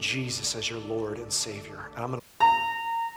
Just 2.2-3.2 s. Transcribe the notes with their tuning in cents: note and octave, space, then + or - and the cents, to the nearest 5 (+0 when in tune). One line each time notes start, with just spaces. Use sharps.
A#5 -25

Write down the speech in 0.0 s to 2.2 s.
Jesus as your Lord and Savior. And I'm going